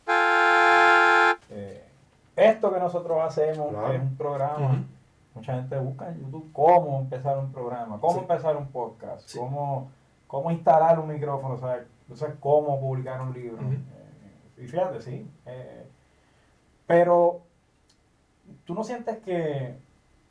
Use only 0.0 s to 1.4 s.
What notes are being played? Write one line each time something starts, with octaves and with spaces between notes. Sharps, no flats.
F4 A4 F5 G5 G#5